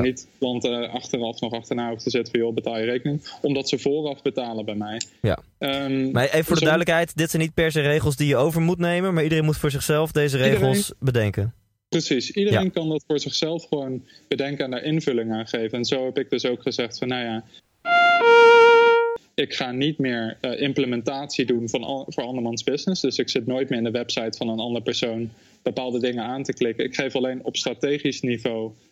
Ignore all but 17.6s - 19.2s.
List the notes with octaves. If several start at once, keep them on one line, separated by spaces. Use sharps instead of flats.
F5
A#4